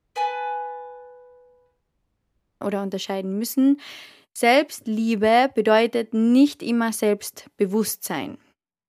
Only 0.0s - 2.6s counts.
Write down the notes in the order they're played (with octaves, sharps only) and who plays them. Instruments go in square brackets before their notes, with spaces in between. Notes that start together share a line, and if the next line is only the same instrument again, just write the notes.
[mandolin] B4 G#5 A5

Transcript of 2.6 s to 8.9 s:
oder unterscheiden müssen, Selbstliebe bedeutet nicht immer Selbstbewusstsein.